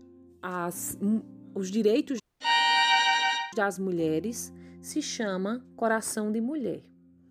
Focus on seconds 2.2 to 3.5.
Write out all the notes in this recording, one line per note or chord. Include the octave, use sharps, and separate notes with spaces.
G5 A#5 F#6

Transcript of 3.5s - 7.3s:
das mulheres se chama Coração de Mulher.